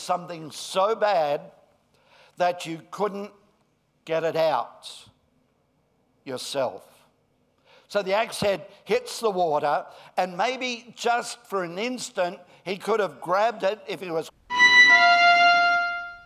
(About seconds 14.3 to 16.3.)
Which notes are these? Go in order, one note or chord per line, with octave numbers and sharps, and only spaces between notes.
B5 B6
F5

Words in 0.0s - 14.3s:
something so bad that you couldn't get it out yourself. So the axe head hits the water, and maybe just for an instant, he could have grabbed it if he was